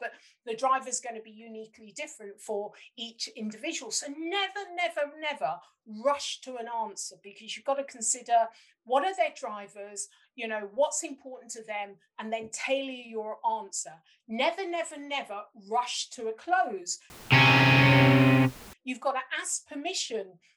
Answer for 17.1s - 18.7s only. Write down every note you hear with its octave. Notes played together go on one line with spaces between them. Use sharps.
C3 C#4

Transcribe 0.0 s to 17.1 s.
But the driver is going to be uniquely different for each individual. So never never never rush to an answer because you've got to consider what are their drivers you know what's important to them and then tailor your answer. Never never never rush to a close.